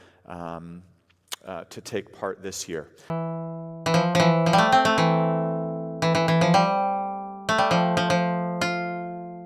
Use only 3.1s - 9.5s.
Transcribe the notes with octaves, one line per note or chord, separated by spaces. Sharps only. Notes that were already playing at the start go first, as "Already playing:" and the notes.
Already playing: E3
E3
F3
E3 F3
F3
G3
A3
C4
A3
E3
E3
E3
E3
F3
G3
A3
G3
F3
F3
F3
F4